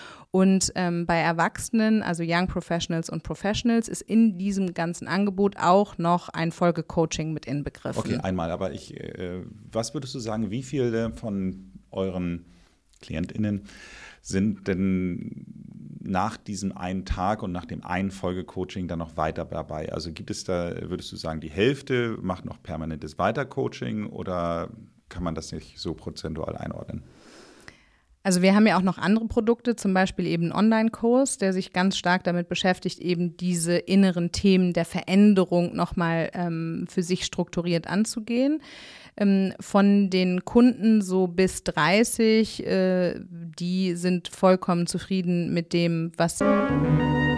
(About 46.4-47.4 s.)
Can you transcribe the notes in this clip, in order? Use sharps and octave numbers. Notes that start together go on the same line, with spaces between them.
G#3 C4 C#4 D5
D2 B3
D#3
A#5
A#5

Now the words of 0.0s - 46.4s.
Und ähm, bei Erwachsenen, also Young Professionals und Professionals, ist in diesem ganzen Angebot auch noch ein Folgecoaching mit inbegriffen. Okay, einmal, aber ich, äh, was würdest du sagen, wie viele von euren KlientInnen sind denn nach diesem einen Tag und nach dem einen Folgecoaching dann noch weiter dabei? Also gibt es da, würdest du sagen, die Hälfte macht noch permanentes Weitercoaching oder kann man das nicht so prozentual einordnen? Also wir haben ja auch noch andere Produkte, zum Beispiel eben einen Online-Kurs, der sich ganz stark damit beschäftigt, eben diese inneren Themen der Veränderung nochmal ähm, für sich strukturiert anzugehen ähm, von den Kunden so bis 30, äh, die sind vollkommen zufrieden mit dem, was